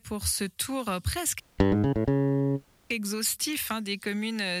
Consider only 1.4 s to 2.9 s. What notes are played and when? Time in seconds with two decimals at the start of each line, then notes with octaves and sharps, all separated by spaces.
1.60 G2
1.72 G#2
1.84 C#3
1.96 A2
2.08 C#3